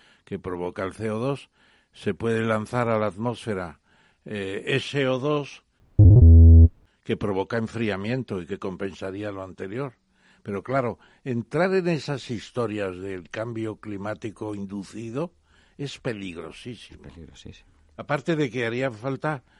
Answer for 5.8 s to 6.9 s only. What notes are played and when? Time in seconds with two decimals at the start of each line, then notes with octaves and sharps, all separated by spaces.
5.99 G#2
6.04 F2
6.10 G#2
6.16 B2
6.21 E2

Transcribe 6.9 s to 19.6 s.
que provoca enfriamiento y que compensaría lo anterior. Pero claro, entrar en esas historias del cambio climático inducido es peligrosísimo. peligrosísimo. Aparte de que haría falta